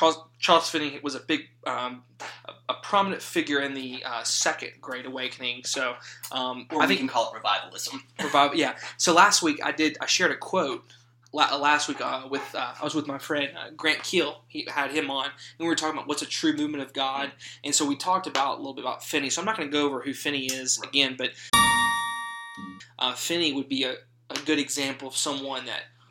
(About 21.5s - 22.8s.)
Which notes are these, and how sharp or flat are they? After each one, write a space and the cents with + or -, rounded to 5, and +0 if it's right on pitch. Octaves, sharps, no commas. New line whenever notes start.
A#5 +0 D6 -35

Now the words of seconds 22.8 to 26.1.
uh, Finney would be a, a good example of someone that